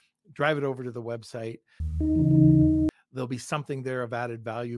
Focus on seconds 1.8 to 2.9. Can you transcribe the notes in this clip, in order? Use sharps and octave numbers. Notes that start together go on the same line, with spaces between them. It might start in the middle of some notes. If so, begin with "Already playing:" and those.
Already playing: D#2
D#4
C#3 E3
D#4
D#2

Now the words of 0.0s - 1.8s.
drive it over to the website.